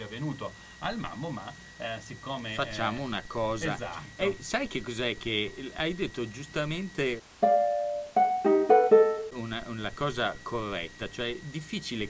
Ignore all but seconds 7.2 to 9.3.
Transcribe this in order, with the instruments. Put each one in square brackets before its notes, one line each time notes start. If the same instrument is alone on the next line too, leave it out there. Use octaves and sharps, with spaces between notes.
[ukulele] D5 F5
F#5
D#4 G4
A4 B4 F#5
A4 D#5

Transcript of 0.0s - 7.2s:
già venuto al Mammo, ma eh, siccome... Facciamo eh, una cosa. Esatto. E sai che cos'è che hai detto giustamente